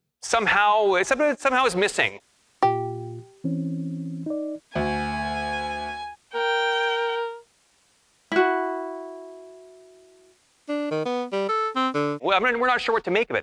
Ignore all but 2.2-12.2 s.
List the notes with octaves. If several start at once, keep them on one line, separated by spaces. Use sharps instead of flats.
A#2 F4 G4
E3 C4 C#4
D#4 D5
D2 G#5
A#4 G5
E4 F#4
D4
D#3
B3
G3
A4
C4
D3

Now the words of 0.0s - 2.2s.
somehow, it's something that somehow is missing.